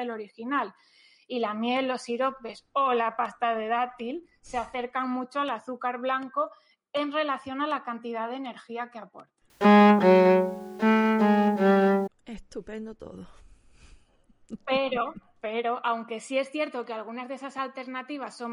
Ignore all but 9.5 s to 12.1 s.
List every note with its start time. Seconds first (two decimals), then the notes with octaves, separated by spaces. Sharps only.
9.62 G#3
10.02 F#3
10.80 A3
11.20 G#3
11.59 G3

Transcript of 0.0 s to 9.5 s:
del original. Y la miel, los siropes o la pasta de dátil se acercan mucho al azúcar blanco en relación a la cantidad de energía que aporta.